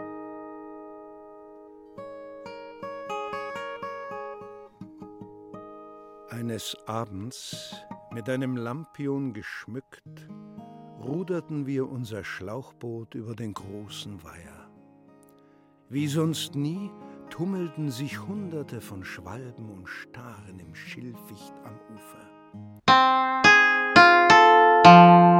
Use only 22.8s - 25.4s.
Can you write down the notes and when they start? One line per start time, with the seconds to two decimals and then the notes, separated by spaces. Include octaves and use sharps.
22.88 C4
23.44 G#4
23.96 F4
24.30 A4
24.84 F3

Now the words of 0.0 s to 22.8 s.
Eines Abends, mit einem Lampion geschmückt, ruderten wir unser Schlauchboot über den großen Weiher. Wie sonst nie tummelten sich Hunderte von Schwalben und Staren im Schilficht am Ufer.